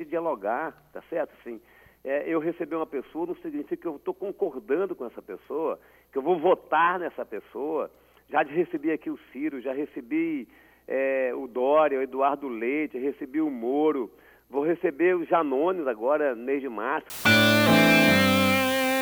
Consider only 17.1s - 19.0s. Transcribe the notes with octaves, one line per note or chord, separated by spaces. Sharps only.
A2 D4
E3 A3 C4 D4
G2